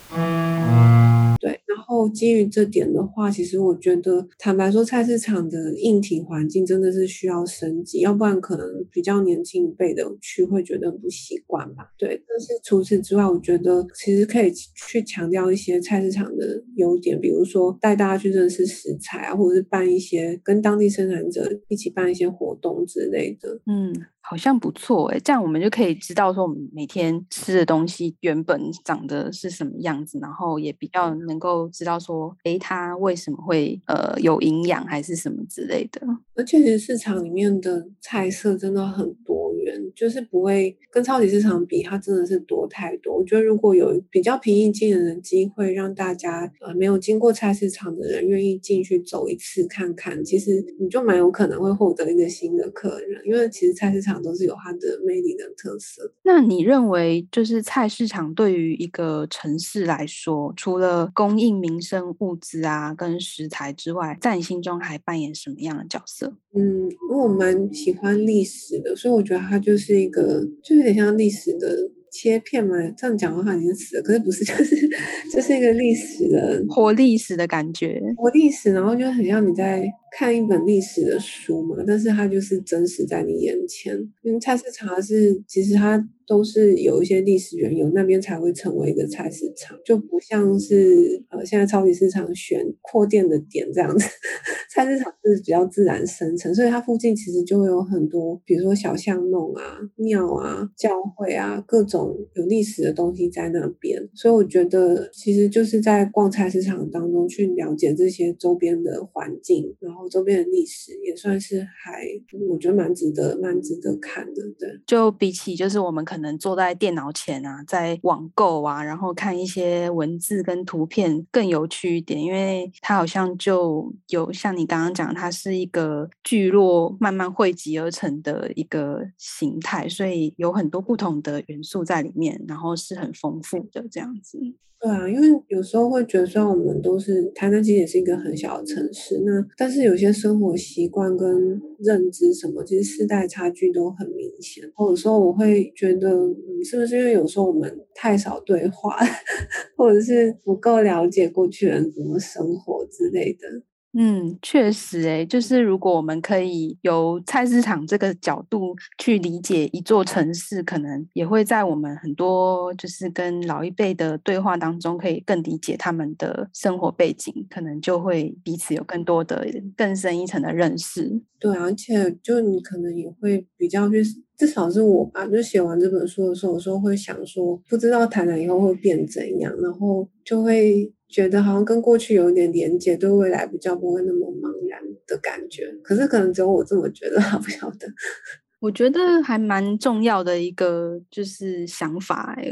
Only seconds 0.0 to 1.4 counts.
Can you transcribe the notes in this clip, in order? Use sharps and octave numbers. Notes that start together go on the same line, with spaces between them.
E3
A#2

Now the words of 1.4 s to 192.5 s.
对，然后。基于这点的话，其实我觉得，坦白说，菜市场的硬体环境真的是需要升级，要不然可能比较年轻一辈的去会觉得不习惯吧。对，但是除此之外，我觉得其实可以去强调一些菜市场的优点，比如说带大家去认识食材啊，或者是办一些跟当地生产者一起办一些活动之类的。嗯。好像不错诶，这样我们就可以知道说我们每天吃的东西原本长得是什么样子，然后也比较能够知道说，诶，它为什么会呃有营养还是什么之类的。而且其实市场里面的菜色真的很多。源，就是不会跟超级市场比，它真的是多太多。我觉得如果有比较平易近人的机会，让大家呃没有经过菜市场的人愿意进去走一次看看，其实你就蛮有可能会获得一个新的客人，因为其实菜市场都是有它的魅力的特色。那你认为就是菜市场对于一个城市来说，除了供应民生物资啊跟食材之外，在你心中还扮演什么样的角色？嗯，因为我蛮喜欢历史的，所以我觉得它就是一个，就有点像历史的切片嘛。这样讲的话已经死了，可是不是， 就是就是一个历史的活历史的感觉，活历史，然后就很像你在看一本历史的书嘛，但是它就是真实在你眼前。因为菜市场是，其实它。都是有一些历史缘由，那边才会成为一个菜市场，就不像是呃现在超级市场选扩店的点这样子。菜市场是比较自然生成，所以它附近其实就会有很多，比如说小巷弄啊、庙啊、教会啊，各种有历史的东西在那边。所以我觉得，其实就是在逛菜市场当中去了解这些周边的环境，然后周边的历史，也算是还我觉得蛮值得、蛮值得看的。对，就比起就是我们。可能坐在电脑前啊，在网购啊，然后看一些文字跟图片更有趣一点，因为它好像就有像你刚刚讲，它是一个聚落慢慢汇集而成的一个形态，所以有很多不同的元素在里面，然后是很丰富的这样子。对啊，因为有时候会觉得，虽然我们都是台南，其实也是一个很小的城市，那但是有些生活习惯跟认知什么，其实世代差距都很明显。或者说，我会觉得，嗯，是不是因为有时候我们太少对话，或者是不够了解过去人怎么生活之类的。嗯，确实，诶，就是如果我们可以由菜市场这个角度去理解一座城市，可能也会在我们很多就是跟老一辈的对话当中，可以更理解他们的生活背景，可能就会彼此有更多的更深一层的认识。对，而且就你可能也会比较去，至少是我吧，就写完这本书的时候，有时候会想说，不知道台南以后会变怎样，然后就会。觉得好像跟过去有点连接，对未来比较不会那么茫然的感觉。可是可能只有我这么觉得，不晓得。我觉得还蛮重要的一个就是想法，